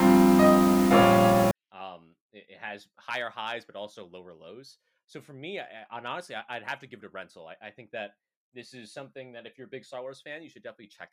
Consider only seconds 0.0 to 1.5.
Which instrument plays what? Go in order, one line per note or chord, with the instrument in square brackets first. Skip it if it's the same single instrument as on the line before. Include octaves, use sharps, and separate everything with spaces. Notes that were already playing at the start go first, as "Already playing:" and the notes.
Already playing: [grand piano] G2 F3 C4 A#5
D#5
A#1 A#2 G3 C#4 F5